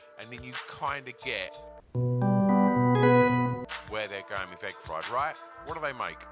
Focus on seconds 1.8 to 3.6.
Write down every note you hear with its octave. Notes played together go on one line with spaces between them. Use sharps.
B2
G3
B3
B2
G#4
B3 B4
B2